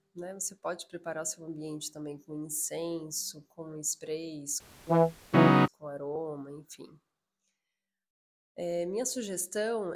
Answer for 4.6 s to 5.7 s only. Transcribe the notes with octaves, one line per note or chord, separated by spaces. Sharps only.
E3
C#3 E3 F#3 B3 D#4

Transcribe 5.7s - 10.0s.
com aroma, enfim. É, minha sugestão